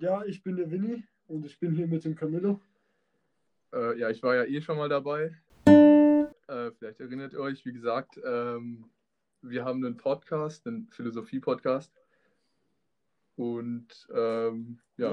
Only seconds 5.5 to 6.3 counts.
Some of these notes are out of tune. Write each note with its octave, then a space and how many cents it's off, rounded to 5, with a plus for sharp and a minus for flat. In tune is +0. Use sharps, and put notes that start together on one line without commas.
D4 +15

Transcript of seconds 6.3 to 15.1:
Äh, vielleicht erinnert ihr euch, wie gesagt, ähm, wir haben einen Podcast, einen Philosophie-Podcast. Und ähm, ja,